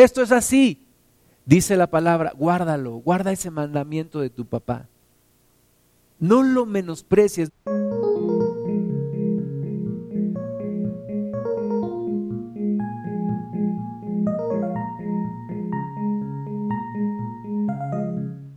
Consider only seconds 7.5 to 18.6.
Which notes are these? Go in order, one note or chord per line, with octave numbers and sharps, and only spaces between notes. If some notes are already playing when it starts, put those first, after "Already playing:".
G#3 C#5
A#2 A#4
G#4
F3 G#3 F4
A#4
A#2 A#4
F3 G#3
C#3
F3 G#3
C#3
F3 G#3
A#2
F3 G#3
A#2 C#5
F3 G#3
A#2
G#3
A#2 C#5
A#4
G#3 A#4
A#4
A#2 F4
G#3
A#2
G#3
A#2 G#5
F3 G#3
A#2
F3 G#3
A#2
F3 G#3
A#2 D#5
A#4
F3 G#3 C#5
F5
A#2 A#5
F3 G#3
A#2
F3 G#3
C#3 A#5
G#3
C#3
G#3
A#2 A#5
G#3
A#2
G#3
C#3 F5
F5
F3 G#3 D#5
C#3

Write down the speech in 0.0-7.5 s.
esto es así. Dice la palabra, guárdalo, guarda ese mandamiento de tu papá. No lo menosprecies,